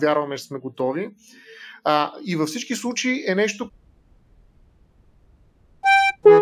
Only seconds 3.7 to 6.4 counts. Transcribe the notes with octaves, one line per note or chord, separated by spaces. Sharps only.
G5
E3 G#4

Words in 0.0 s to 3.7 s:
вярваме сме готови. А, и във всички случаи е нещо,